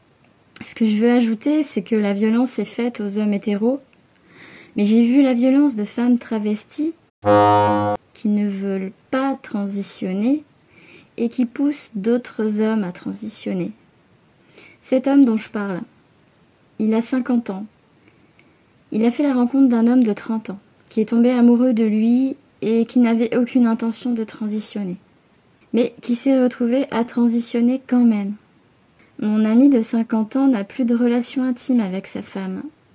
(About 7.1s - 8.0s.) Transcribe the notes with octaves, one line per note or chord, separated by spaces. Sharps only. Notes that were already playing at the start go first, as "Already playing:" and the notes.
G#2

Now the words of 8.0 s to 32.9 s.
qui ne veulent pas transitionner et qui pousse d'autres hommes à transitionner. Cet homme dont je parle, il a 50 ans. Il a fait la rencontre d'un homme de 30 ans, qui est tombé amoureux de lui et qui n'avait aucune intention de transitionner, mais qui s'est retrouvé à transitionner quand même. Mon ami de 50 ans n'a plus de relation intime avec sa femme.